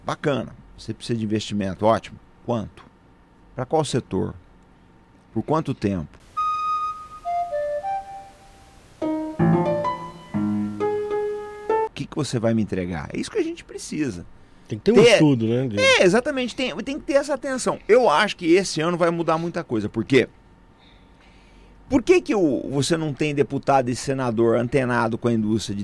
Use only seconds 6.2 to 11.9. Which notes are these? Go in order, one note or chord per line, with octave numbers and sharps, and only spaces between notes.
D#6
F5
D5
G5
D#4
A1
F3
D5
B5
G#2
G#4
G#4
A4